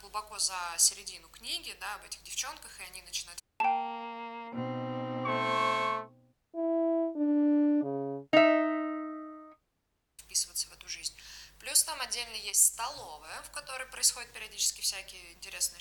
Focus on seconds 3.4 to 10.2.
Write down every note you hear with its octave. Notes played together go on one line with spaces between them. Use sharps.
A#3 G5 A5
B2 C4 D#4
A3 C5 C#6
E4
D4
C#3
D#4 E5